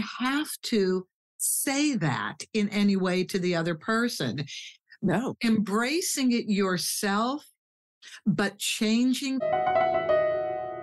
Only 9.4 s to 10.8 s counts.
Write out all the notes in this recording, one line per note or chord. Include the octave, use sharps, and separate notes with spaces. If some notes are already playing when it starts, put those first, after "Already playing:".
Already playing: D#5 E5
F#5
F#5
E5
F#5
E5
D#5